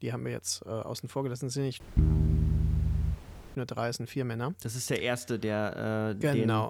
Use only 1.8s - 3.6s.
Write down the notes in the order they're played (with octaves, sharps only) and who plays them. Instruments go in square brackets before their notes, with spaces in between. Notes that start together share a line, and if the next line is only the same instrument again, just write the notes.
[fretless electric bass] A1 D#2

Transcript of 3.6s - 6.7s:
nur drei, es sind vier Männer. Das ist der erste, der. Äh, Genau.